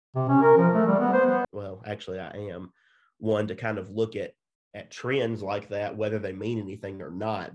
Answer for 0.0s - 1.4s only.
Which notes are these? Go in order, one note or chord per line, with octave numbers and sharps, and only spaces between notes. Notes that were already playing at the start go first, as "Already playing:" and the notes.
C3
C#4
A#4
F3
A3
G3
B3
C5
B3